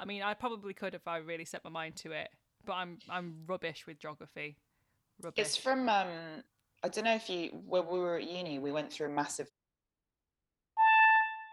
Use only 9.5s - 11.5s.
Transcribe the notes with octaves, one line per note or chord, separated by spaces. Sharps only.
A5